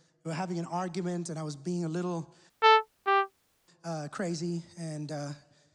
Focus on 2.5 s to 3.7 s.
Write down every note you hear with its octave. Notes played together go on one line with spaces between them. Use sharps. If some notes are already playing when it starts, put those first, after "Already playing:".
A4
G4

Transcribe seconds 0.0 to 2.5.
we were having an argument and I was being a little